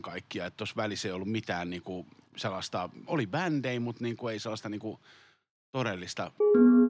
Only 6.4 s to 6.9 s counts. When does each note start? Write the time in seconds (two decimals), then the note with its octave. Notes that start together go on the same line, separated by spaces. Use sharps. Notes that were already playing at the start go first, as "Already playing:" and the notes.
Already playing: G#4
6.54 B3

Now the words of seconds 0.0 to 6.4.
kaikkiaan, että tuossa välissä ei ollut mitään niinku sellaista, oli bändei, mutta niinku ei sellaista niinku todellista,